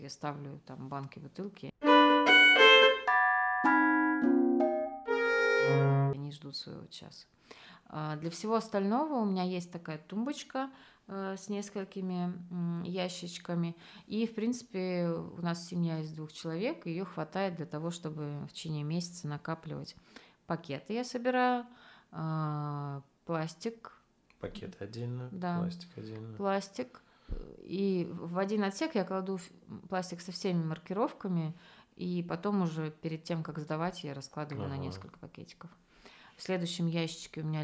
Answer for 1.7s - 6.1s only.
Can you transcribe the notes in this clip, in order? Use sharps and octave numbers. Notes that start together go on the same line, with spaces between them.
D4 B4
F#5
A4 C5
F#5 B5 D6 G#6 A6
C4 D#4 G#5 B5 F6 G#6
B3 C#4 F4
D#5 G5
C4 G#4 A#4
C#3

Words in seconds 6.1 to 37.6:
они ждут своего часа. А, для всего остального у меня есть такая тумбочка э, с несколькими ящичками. И, в принципе, у нас семья из двух человек, ее хватает для того, чтобы в течение месяца накапливать пакеты. Я собираю а, пластик. Пакеты отдельно, да, пластик отдельно. Пластик. И в один отсек я кладу пластик со всеми маркировками, и потом уже перед тем, как сдавать, я раскладываю ага. на несколько пакетиков. В следующем ящичке у меня